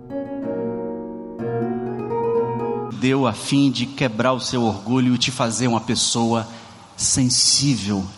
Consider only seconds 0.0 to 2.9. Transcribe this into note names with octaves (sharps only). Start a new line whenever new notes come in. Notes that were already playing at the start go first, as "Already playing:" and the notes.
Already playing: B2 A#3
C#4
C#4
A#2 F#3 A#3 D#4
B2 A#3 F4
F#4
G#4
G#4
A#4
B4
B2 A#3 A#4
G#4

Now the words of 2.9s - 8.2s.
deu a fim de quebrar o seu orgulho e te fazer uma pessoa sensível